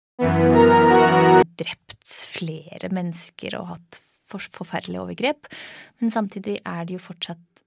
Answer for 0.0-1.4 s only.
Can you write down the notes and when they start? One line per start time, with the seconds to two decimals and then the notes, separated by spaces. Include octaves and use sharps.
0.19 F#2 E3 B3
0.54 A#4 A#5
0.89 F#4 F#5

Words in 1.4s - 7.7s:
drept flere mennesker og hatt for, forferdelige overgrep. Men samtidig er de jo fortsatt